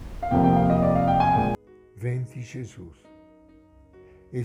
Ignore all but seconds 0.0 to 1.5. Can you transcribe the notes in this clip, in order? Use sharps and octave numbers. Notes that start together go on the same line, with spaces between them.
F5
F1 F2 C3 F3 A#3 G5
G5
F5
D#5
D5
F5
G5
G#5
A#2 G#3 G5